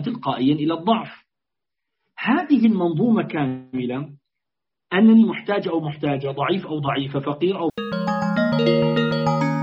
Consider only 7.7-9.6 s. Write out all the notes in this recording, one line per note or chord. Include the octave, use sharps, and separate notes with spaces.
G#3 A#4
F3 C#5
G#3 G#5
F3 G#5
A#3 D#5
D#3 C#5
A#4
F4 C#5
D#3
A#3 A#4
D#3 C#5
D#3 G#5
C#4 A#5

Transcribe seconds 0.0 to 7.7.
تلقائيا إلى الضعف. هذه المنظومة كاملة أنني محتاج أو محتاجة ضعيف أو ضعيفة فقير أو